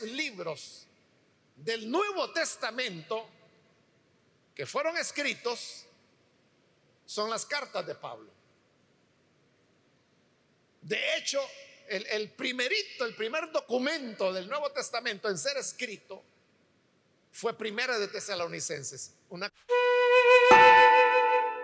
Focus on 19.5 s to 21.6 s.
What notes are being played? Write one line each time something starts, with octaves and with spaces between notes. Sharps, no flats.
B4
A4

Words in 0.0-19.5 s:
libros del Nuevo Testamento que fueron escritos son las cartas de Pablo. De hecho, el, primerito, el primer documento del Nuevo Testamento en ser escrito fue Primera de Tesalonicenses, una